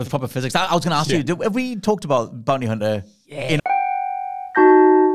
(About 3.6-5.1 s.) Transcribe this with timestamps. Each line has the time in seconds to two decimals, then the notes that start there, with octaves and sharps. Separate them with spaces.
3.66 F#5 G5
4.55 D#4 F#4 A5 G6 A#6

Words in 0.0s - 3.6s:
with proper physics. I, I was going to ask you, do, have we talked about Bounty Hunter in